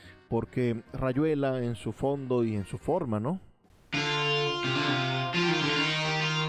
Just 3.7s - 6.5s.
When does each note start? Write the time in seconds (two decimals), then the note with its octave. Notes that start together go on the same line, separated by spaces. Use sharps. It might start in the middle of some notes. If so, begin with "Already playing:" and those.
3.94 D3 F4
4.64 C3
4.75 D3
4.87 C3
5.34 F3 F4
5.43 G4
5.48 D#3 F4
5.60 D3 G4
5.69 F4
5.76 D#3
5.86 D#4
6.04 G4
6.21 F4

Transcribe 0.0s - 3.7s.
Porque Rayuela en su fondo y en su forma, ¿no?